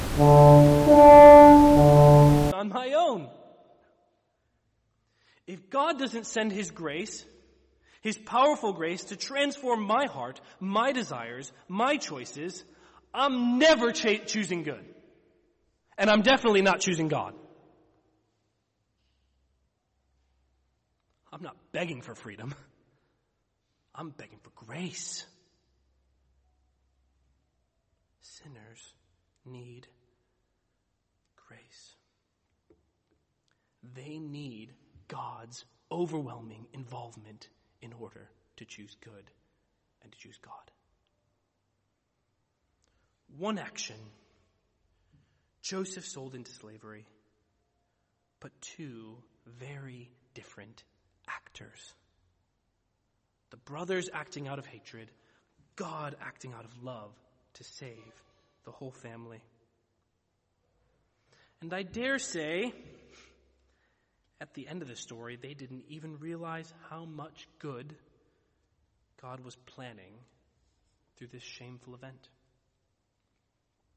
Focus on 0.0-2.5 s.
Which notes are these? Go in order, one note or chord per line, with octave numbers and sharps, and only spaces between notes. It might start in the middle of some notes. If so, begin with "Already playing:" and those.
D3
D4
D3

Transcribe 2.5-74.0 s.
on my own. If God doesn't send His grace, His powerful grace to transform my heart, my desires, my choices, I'm never choosing good. And I'm definitely not choosing God. I'm not begging for freedom. I'm begging for grace. Sinners need grace. They need God's overwhelming involvement in order to choose good and to choose God. One action, Joseph sold into slavery, but two very different actors. The brothers acting out of hatred, God acting out of love to save the whole family. And I dare say, at the end of the story, they didn't even realize how much good God was planning through this shameful event.